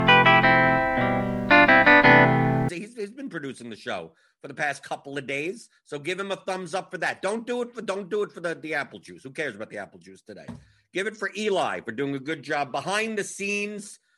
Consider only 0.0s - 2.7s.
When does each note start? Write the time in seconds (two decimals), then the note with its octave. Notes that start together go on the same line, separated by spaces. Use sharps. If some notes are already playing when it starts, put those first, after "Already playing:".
Already playing: C3 F3 A3
0.08 G4 B4
0.26 E4 G4
0.43 C4 E4
0.97 B2 G3
1.51 D4 F4
1.68 C4 E4
1.86 B3 D4
2.04 C3 E3 A3 B3 D4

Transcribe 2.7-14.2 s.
He's, he's been producing the show for the past couple of days. So give him a thumbs up for that. Don't do it for don't do it for the, the apple juice. Who cares about the apple juice today? Give it for Eli for doing a good job behind the scenes